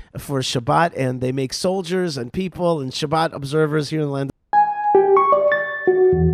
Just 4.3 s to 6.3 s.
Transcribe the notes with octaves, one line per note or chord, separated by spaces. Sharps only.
G#5
G4
C#6
D5
A6
F#4
E2